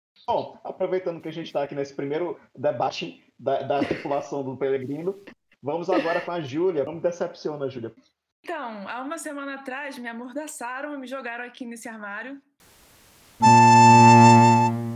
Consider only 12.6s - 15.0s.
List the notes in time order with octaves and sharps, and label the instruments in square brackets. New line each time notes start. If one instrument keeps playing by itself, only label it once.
[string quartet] A#2 [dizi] A5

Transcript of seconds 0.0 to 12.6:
Bom, aproveitando que a gente está aqui nesse primeiro debate da, da tripulação do Pelegrino, vamos agora com a Júlia. Não me decepciona, Júlia. Então, há uma semana atrás me amordaçaram e me jogaram aqui nesse armário.